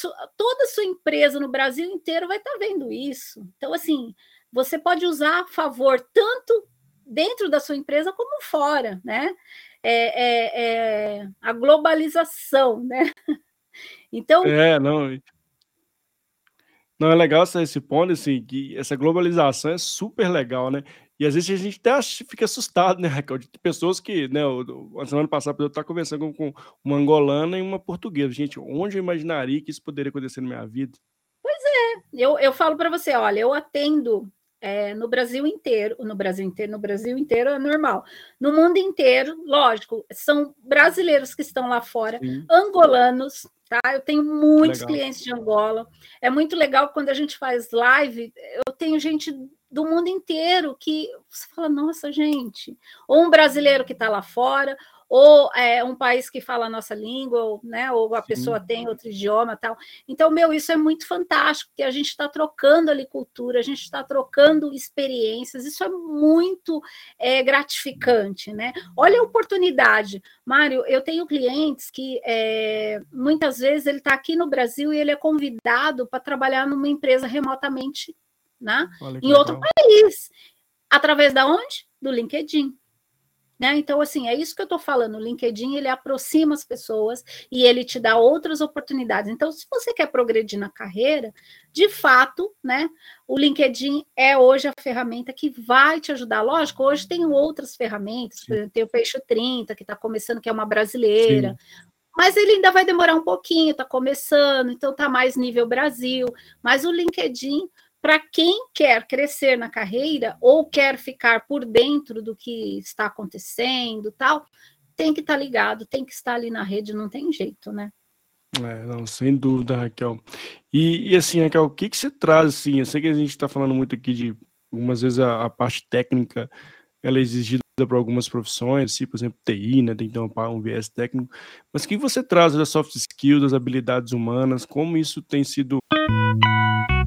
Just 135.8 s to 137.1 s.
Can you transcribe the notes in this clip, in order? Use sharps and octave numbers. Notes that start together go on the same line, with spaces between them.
D#4 D#5
A2 B4
F#5 B5
C2 F#4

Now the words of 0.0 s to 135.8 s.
toda a sua empresa no Brasil inteiro vai estar tá vendo isso. Então, assim, você pode usar a favor tanto dentro da sua empresa como fora, né? É, é, é a globalização, né? Então. É, não. Não, é legal esse ponto, assim, que essa globalização é super legal, né? E às vezes a gente até fica assustado, né, Raquel? De pessoas que, né, a semana passada eu estava conversando com uma angolana e uma portuguesa. Gente, onde eu imaginaria que isso poderia acontecer na minha vida? Pois é, eu, eu falo para você, olha, eu atendo é, no Brasil inteiro, no Brasil inteiro, no Brasil inteiro é normal. No mundo inteiro, lógico, são brasileiros que estão lá fora, Sim. angolanos, tá? Eu tenho muitos legal. clientes de Angola. É muito legal quando a gente faz live, eu tenho gente do mundo inteiro que você fala, nossa, gente, ou um brasileiro que está lá fora, ou é um país que fala a nossa língua, ou, né, ou a Sim. pessoa tem outro idioma tal. Então, meu, isso é muito fantástico, porque a gente está trocando ali cultura, a gente está trocando experiências, isso é muito é, gratificante, né? Olha a oportunidade. Mário, eu tenho clientes que é, muitas vezes ele está aqui no Brasil e ele é convidado para trabalhar numa empresa remotamente, né? em legal. outro país. Através da onde? Do LinkedIn. Né? Então, assim, é isso que eu estou falando. O LinkedIn ele aproxima as pessoas e ele te dá outras oportunidades. Então, se você quer progredir na carreira, de fato, né? O LinkedIn é hoje a ferramenta que vai te ajudar. Lógico, hoje tem outras ferramentas, por exemplo, tem o Peixe 30, que está começando, que é uma brasileira. Sim. Mas ele ainda vai demorar um pouquinho, está começando, então está mais nível Brasil. Mas o LinkedIn para quem quer crescer na carreira ou quer ficar por dentro do que está acontecendo, tal, tem que estar tá ligado, tem que estar ali na rede, não tem jeito, né? É, não, sem dúvida, Raquel. E, e assim, Raquel, o que, que você traz, assim, eu sei que a gente está falando muito aqui de, algumas vezes, a, a parte técnica, ela é exigida para algumas profissões, assim, por exemplo, TI, né, tem que ter um, um viés técnico, mas o que você traz das soft skills, das habilidades humanas, como isso tem sido